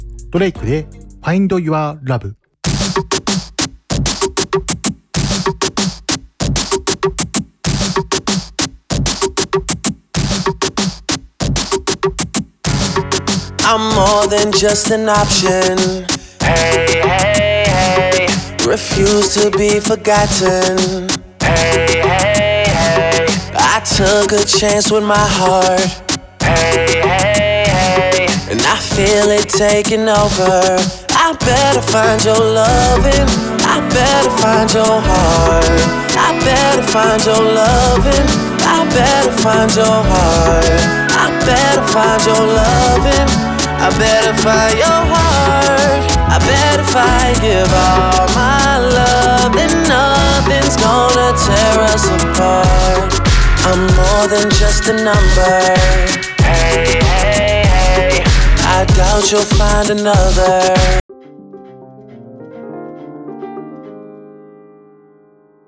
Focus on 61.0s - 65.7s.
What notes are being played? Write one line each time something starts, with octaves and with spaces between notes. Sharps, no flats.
C4 G4
D3
G3
C4 G4
C3
C3
G#3
A#2
C4
D#3 A#4
A#3 C5
G#4
D#3 F4
C4
D3
D3
A#3 G4
A#3 G4
D#3 G4
C4
G#3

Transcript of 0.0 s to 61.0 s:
ドレイクで Find Your Love I'm more than just an option. Hey, hey, hey. Refuse to be forgotten. Hey, hey, hey. I took a chance with my heart. Hey, hey, hey. And I feel it taking over. I better find your loving. I better find your heart. I better find your loving. I better find your heart. I better find your loving. I better find your heart. Bet if I give all my love, then nothing's gonna tear us apart. I'm more than just a number. Hey, hey, hey. I doubt you'll find another.